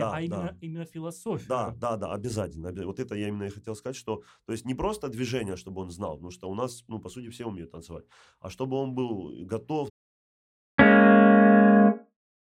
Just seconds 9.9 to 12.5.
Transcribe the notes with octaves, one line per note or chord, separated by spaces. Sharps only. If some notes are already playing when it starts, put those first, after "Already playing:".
G#3 A#3 C#4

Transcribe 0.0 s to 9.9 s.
да, а именно, да. именно философию. Да, да, да, обязательно. Обя- Вот это я именно и хотел сказать, что, то есть не просто движение, чтобы он знал, потому что у нас, ну, по сути, все умеют танцевать, а чтобы он был готов,